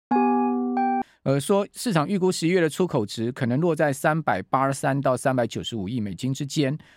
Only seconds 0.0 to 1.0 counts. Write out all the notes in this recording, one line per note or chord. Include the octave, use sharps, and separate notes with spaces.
B3 G4 G#5
G5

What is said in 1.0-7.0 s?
呃，说市场预估十一月的出口值可能落在三百八十三到三百九十五亿美金之间，